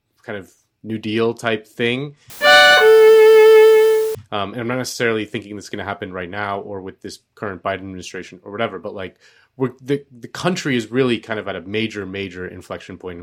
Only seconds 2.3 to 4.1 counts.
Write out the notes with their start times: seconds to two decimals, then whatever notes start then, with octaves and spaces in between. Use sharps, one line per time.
2.42 D5 F#5
2.80 A4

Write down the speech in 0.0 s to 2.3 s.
kind of new deal type thing